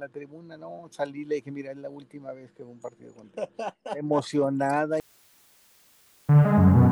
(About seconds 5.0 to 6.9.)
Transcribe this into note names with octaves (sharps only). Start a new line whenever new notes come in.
D3
G#3
F#2
B2